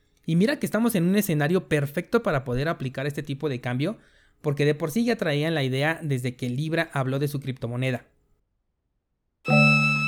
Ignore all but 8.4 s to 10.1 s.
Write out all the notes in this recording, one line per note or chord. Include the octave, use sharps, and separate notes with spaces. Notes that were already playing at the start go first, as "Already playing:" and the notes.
D3 A3 D5 E6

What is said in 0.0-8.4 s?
Y mira que estamos en un escenario perfecto para poder aplicar este tipo de cambio, porque de por sí ya traían la idea desde que Libra habló de su criptomoneda.